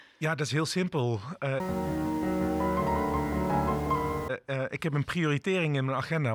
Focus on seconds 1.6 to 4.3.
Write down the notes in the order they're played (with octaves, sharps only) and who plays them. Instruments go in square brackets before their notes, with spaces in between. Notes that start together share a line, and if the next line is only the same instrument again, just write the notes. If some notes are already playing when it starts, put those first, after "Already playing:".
Already playing: [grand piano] F#3 A#5
D#2
D#3
D#2
F#3
D#2
F#3 B5
D2 C6
A#5
D3 B5
D2 C6
F#3
D2 G#5
D3 C6
F#1 C6
B5